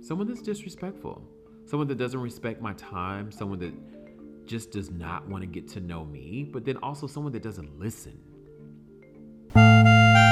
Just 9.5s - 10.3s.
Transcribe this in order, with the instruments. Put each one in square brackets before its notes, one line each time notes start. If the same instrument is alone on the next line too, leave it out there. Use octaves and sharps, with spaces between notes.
[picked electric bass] A2 [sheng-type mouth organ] F5
[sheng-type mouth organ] F5
G5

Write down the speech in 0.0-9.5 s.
Someone that's disrespectful, someone that doesn't respect my time, someone that just does not want to get to know me, but then also someone that doesn't listen.